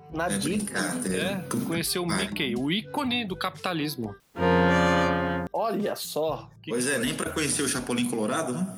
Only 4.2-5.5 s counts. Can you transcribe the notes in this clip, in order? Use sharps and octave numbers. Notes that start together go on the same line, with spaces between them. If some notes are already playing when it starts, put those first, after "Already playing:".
F2 C#3 F3 A#4
D5